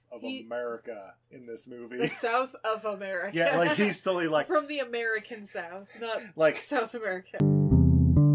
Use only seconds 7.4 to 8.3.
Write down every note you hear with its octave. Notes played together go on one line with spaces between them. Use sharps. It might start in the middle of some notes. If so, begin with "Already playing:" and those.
Already playing: G2 D3 G3
E2 C3
D3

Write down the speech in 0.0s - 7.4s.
of He- America in this movie. the South of America. yeah, like he's totally like from the American South, not like South America.